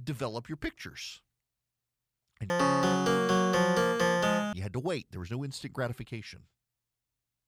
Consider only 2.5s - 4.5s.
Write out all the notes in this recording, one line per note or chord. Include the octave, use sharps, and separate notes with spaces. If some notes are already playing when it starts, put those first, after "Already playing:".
Already playing: F3
C#3
F#3
A#3
F#3
F3
A#3
F3
G#3